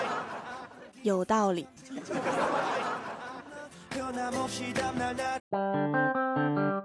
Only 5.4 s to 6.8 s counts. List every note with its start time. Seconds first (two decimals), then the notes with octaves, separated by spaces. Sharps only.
5.53 G3
5.74 D3
5.94 C4
6.15 C4
6.36 D3
6.57 G3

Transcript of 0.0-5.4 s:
”有道理。